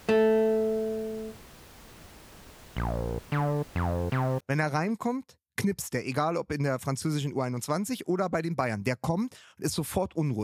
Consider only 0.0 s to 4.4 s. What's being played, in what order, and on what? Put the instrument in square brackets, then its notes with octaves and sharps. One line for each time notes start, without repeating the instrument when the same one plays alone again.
[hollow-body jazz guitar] A3
[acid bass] A#1
D3
F2
C3